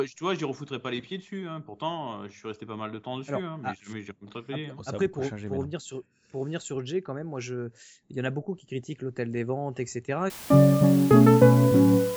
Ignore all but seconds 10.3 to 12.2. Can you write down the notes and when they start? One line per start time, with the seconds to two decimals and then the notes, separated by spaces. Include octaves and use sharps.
10.50 C#3 F#3 C#4 D5
10.81 C#3 F#3 C#4
11.11 B2 A3 C#4 G#4
11.26 A4
11.41 B2 A3 C#4 B4
11.71 A2 F#3 C#4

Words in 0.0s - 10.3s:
vois, j'y refoutrais pas les pieds dessus. Hein. Pourtant, euh, je suis resté pas mal de temps dessus, Alors, hein, mais ah, jamais j'y les pieds. hein. Après, beaucoup pour, pour revenir sur pour revenir sur Jay, quand même, moi, je, il y en a beaucoup qui critiquent l'hôtel des ventes, etc.